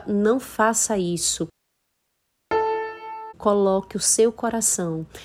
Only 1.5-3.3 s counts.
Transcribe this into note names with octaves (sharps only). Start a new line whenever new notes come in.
A4